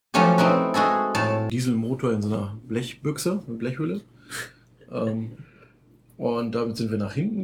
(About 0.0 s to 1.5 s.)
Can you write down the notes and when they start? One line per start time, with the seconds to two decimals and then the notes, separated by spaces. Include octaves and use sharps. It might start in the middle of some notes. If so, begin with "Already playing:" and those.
0.14 F3 F#3 A3 C#4 F4 G4
0.38 C4 D#4 E4 B4
0.74 G#3 F#4 G#4 A4
1.15 A2 A5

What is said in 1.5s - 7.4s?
Dieselmotor in so einer Blechbüchse, eine Blechhülle. Ähm, und damit sind wir nach hinten